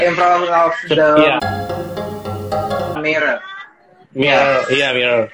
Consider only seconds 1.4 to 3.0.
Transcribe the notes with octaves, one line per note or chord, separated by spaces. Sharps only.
G#2 F5 G#5
F3
G#3
G#2
G#2 D#5 G5
C#5 F5
F3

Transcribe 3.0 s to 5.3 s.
mirror. Mirror, iya mirror.